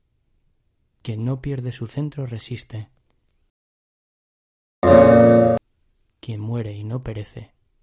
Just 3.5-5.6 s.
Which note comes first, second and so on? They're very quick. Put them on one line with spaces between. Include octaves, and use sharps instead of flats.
F2 C#3 A#2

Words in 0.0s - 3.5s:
Quien no pierde su centro resiste.